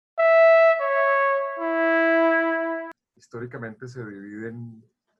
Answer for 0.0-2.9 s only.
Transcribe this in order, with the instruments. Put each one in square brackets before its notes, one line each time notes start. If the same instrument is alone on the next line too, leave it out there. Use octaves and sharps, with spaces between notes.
[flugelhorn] E5
C#5
E4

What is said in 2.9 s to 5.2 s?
históricamente se dividen